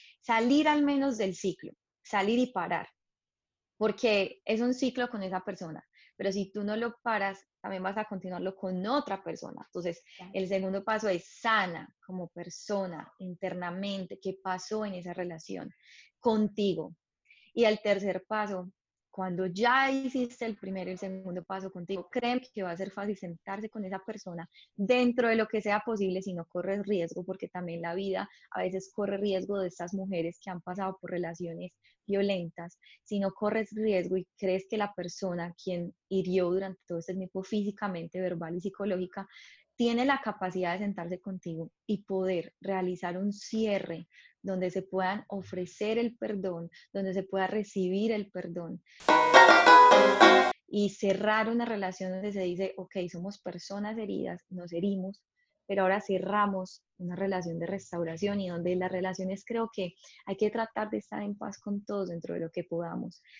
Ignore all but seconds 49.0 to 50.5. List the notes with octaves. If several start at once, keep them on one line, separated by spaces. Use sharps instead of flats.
D#3 B4
F#4 C5 F5 G5 A#5
G4 F5
G#4 B4
G3 G#3 C4 G#4
G#3 C4 F#4 F5 G5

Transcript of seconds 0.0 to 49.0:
Salir al menos del ciclo, salir y parar porque es un ciclo con esa persona, pero si tú no lo paras, también vas a continuarlo con otra persona. Entonces, el segundo paso es sana como persona internamente, qué pasó en esa relación contigo. Y el tercer paso cuando ya hiciste el primer y el segundo paso contigo, creen que va a ser fácil sentarse con esa persona dentro de lo que sea posible si no corres riesgo, porque también la vida a veces corre riesgo de estas mujeres que han pasado por relaciones violentas. Si no corres riesgo y crees que la persona quien hirió durante todo este tiempo físicamente, verbal y psicológica, tiene la capacidad de sentarse contigo y poder realizar un cierre donde se puedan ofrecer el perdón, donde se pueda recibir el perdón